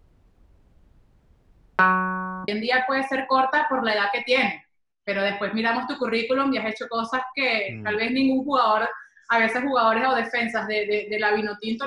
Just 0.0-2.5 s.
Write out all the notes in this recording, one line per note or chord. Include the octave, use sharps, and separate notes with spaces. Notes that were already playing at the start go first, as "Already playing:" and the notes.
F#3